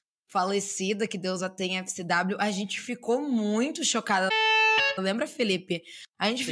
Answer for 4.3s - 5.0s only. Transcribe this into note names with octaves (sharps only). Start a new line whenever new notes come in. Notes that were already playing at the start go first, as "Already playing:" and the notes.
Already playing: A4
C#5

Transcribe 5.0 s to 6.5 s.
Lembra, Felipe? A gente Sim.